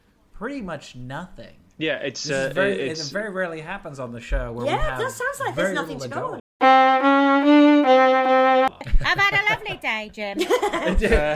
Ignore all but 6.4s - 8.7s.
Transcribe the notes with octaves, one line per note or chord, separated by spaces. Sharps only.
C4
C#4
D4
C4
C4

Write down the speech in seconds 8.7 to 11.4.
on. I've had a lovely day, Jim.